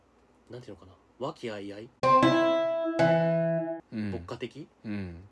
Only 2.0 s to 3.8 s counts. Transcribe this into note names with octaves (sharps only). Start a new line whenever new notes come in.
C4
E4
E3